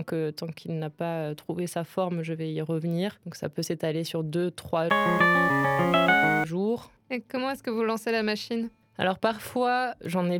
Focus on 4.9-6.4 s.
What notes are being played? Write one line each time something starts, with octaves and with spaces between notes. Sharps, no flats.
G#3 C#5
F3
F3 D5
C#4
C#3
C#4
F3
C#4 E5
G#3 F#5
D#3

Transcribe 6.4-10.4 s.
jours. Et comment est-ce que vous lancez la machine? Alors parfois, j'en ai